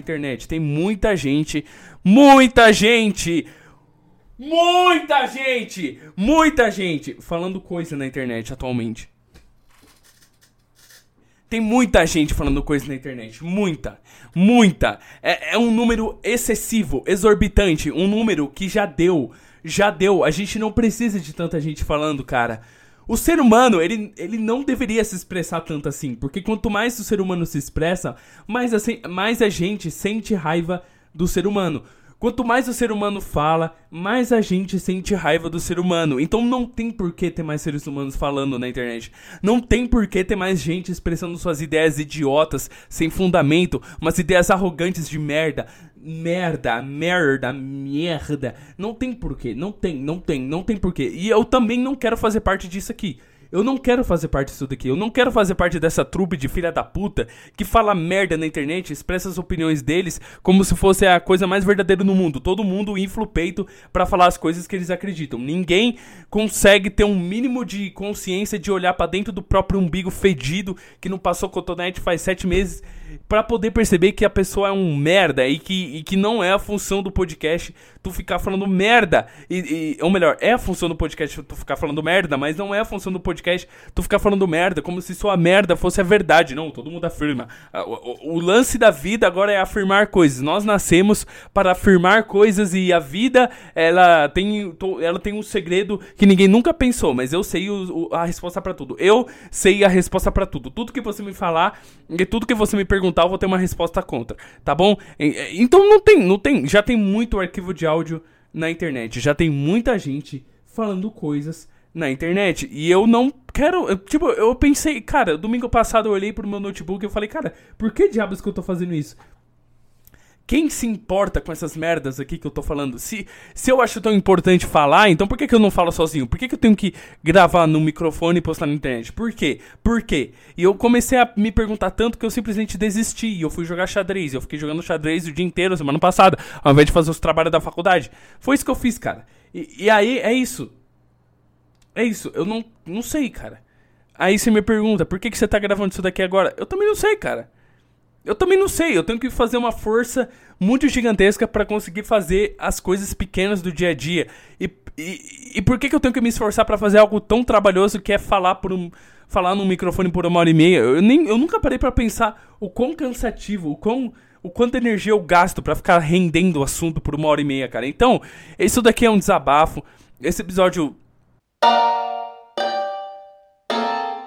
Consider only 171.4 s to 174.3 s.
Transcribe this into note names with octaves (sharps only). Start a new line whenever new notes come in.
A#3 A#4 D5 F5 F#5
D5 G5
A#3 C4 G#4 A4